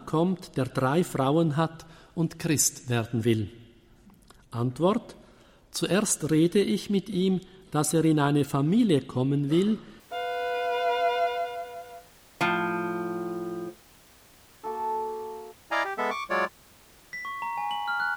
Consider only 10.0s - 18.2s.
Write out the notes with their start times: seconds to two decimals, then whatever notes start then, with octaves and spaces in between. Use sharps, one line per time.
10.12 B4 F5
12.41 A2 F3
14.63 A#3 F#4 A4
15.71 E4 D5 D#5 F5 G#5 A#5
15.85 G4
15.98 G#3 B3 A4 E5
16.11 C#6 D6
16.30 F#3 G#3 F4 C#5 D5
17.13 B6
17.25 C#6
17.42 A#5
17.58 G#5
17.71 F#7
17.88 F6
18.00 F#6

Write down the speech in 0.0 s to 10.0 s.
kommt, der drei Frauen hat und Christ werden will. Antwort Zuerst rede ich mit ihm, dass er in eine Familie kommen will,